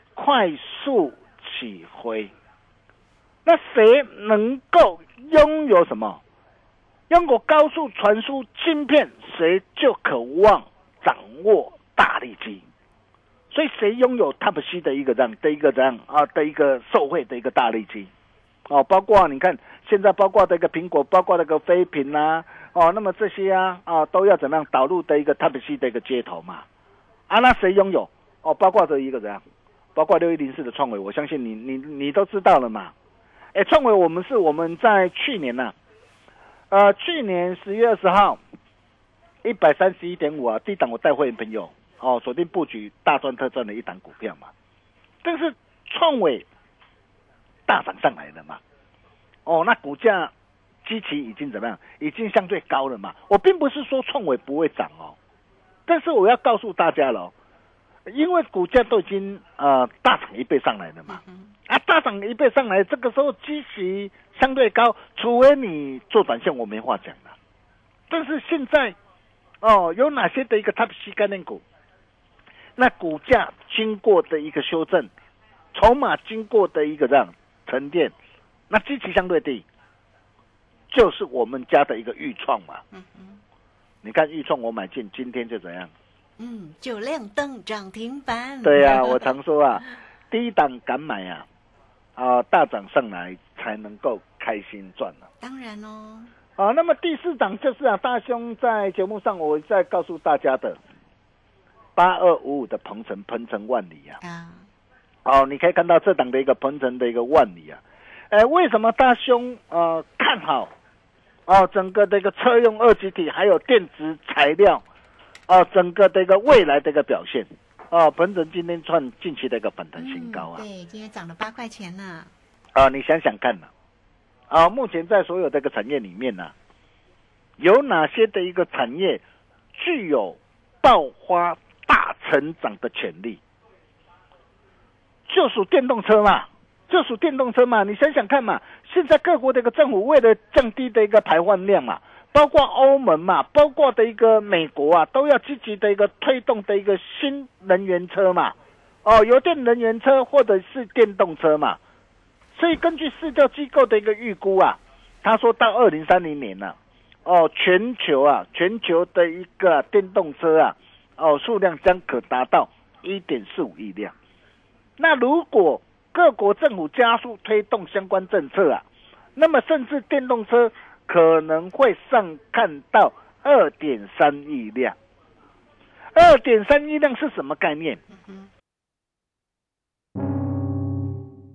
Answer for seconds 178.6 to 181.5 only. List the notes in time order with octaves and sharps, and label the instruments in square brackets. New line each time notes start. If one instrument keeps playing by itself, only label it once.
[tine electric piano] G2 C3 C#4